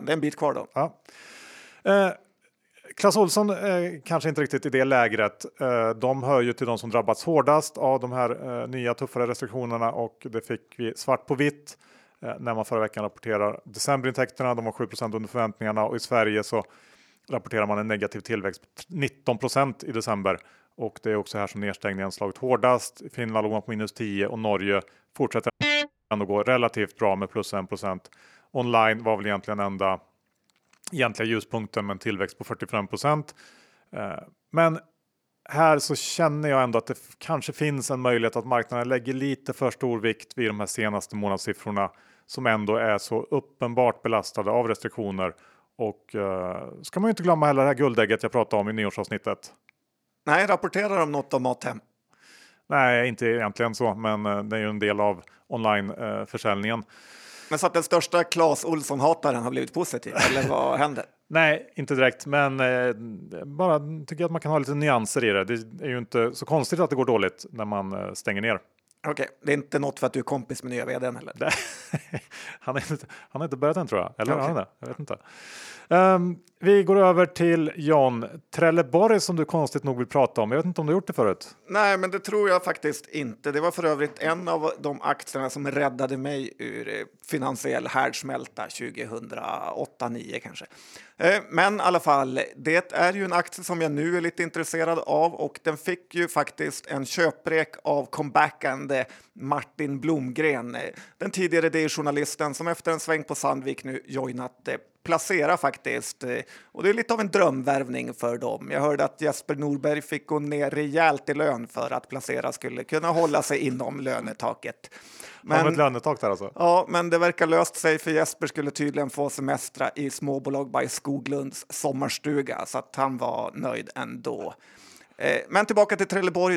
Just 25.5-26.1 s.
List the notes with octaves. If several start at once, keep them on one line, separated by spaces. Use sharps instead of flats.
D4